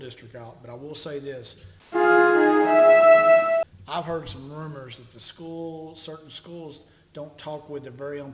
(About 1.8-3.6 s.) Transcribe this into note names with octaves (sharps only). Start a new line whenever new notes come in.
F4 G#4
D#4 G#4
E5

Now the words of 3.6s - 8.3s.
I've heard some rumors that the school, certain schools, don't talk with their very own